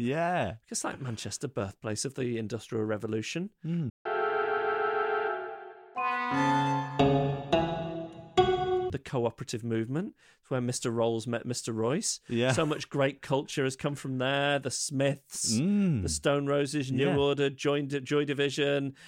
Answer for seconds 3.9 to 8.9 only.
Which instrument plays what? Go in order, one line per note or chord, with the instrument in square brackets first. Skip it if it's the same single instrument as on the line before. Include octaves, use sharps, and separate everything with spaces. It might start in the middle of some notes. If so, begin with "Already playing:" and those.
[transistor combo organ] F#4 G#4 A4 E5 F5 G5
[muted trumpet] B3 [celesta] F#5 C6 D#7
[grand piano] C#3 [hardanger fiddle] C5 A5
[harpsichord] C#3
E3
F#4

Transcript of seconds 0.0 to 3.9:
yeah. Because like Manchester, birthplace of the Industrial Revolution, Hmm.